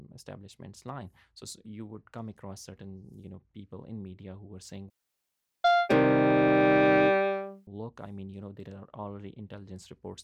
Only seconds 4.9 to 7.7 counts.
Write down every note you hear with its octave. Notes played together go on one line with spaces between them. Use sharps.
F5
C3 D#3 G3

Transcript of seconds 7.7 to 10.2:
look i mean you know there are already intelligence reports.